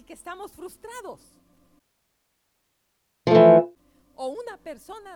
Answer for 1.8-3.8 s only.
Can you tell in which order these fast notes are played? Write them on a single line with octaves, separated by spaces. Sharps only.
F3 A3 E3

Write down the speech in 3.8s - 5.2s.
o una persona